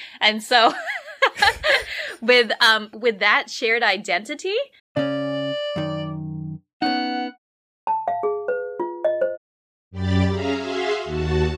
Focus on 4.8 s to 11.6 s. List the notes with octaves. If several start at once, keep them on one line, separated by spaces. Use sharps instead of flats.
C#3 C#4 D5
F#2 D#3
B3 C#4 D#4 F#5
A5
F5
G#4
B4
F4
D#5
C5
F#2 G4 D5 B5 A6
C#4 G#4 E5 F5 A#5
F#4 G#4 E5 F5 C6
D#2 F#4 A5